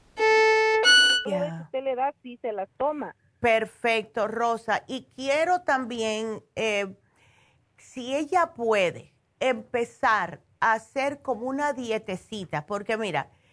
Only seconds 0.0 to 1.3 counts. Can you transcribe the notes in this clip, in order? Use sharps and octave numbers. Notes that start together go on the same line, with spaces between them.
A4
F#6